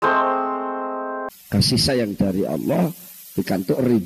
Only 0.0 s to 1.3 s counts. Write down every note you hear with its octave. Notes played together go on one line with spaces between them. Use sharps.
G#3 A3 C4 C5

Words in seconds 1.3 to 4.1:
kasih sayang dari Allah dikantuk